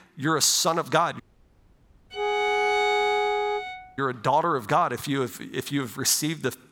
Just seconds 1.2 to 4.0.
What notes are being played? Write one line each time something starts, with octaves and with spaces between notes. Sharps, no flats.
G#4 F#5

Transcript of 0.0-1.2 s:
You're a son of God.